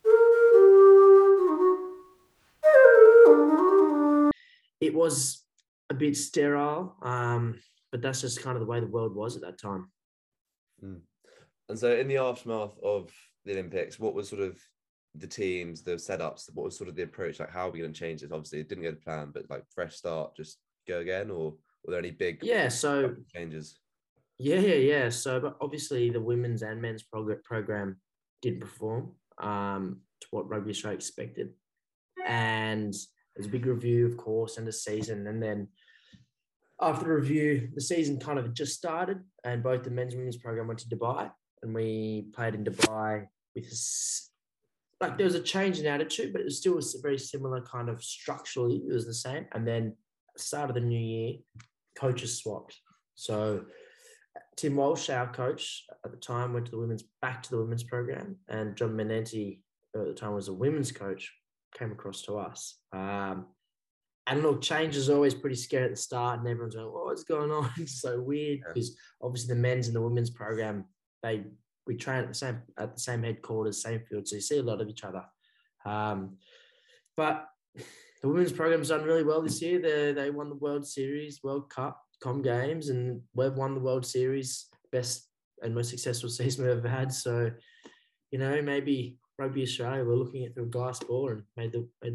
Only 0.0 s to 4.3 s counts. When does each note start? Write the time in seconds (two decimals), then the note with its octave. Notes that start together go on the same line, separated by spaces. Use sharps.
0.05 A4
0.11 A#4
0.31 A#4
0.53 G4
1.37 F#4
1.48 D#4
1.59 F#4
2.64 D#5
2.74 C5
2.84 A#4
2.95 A4
3.05 A#4
3.26 D4
3.47 D#4
3.59 F#4
3.69 G4
3.79 D#4
3.89 D4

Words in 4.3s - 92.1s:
it was a bit sterile. Um, but that's just kind of the way the world was at that time. Mm. And so, in the aftermath of the Olympics, what was sort of the teams, the setups? What was sort of the approach? Like, how are we going to change this? Obviously, it didn't go to plan, but like fresh start, just go again, or were there any big Yeah, so changes? Yeah, yeah, yeah. So, but obviously, the women's and men's prog- program didn't perform um, to what Rugby Australia expected, and there's a big review, of course, and the season, and then after the review, the season kind of just started, and both the men's and women's program went to Dubai, and we played in Dubai with a like there was a change in attitude, but it was still a very similar kind of structurally. It was the same, and then start of the new year, coaches swapped. So Tim Walsh, our coach at the time, went to the women's back to the women's program, and John Manenti at the time was a women's coach, came across to us. Um, and look, change is always pretty scary at the start, and everyone's going, "Oh, what's going on?" It's so weird Yeah. because obviously the men's and the women's program they we train at the same at the same headquarters, same field, so you see a lot of each other. Um, but the women's program's done really well this year. They they won the World Series, World Cup, Com Games, and we've won the World Series, best and most successful season we've ever had. So, you know, maybe Rugby Australia were looking at a glass ball and made the made